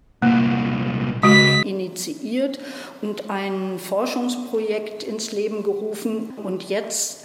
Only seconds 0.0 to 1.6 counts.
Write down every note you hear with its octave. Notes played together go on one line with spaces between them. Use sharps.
C2 A#2 A#3
C#2 G#3 F#4 B6